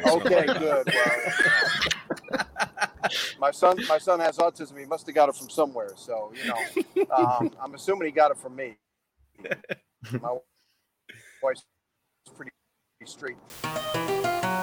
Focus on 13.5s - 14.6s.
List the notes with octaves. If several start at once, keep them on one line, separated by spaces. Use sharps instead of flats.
D#3
D#5
E3
G4
F4
F#3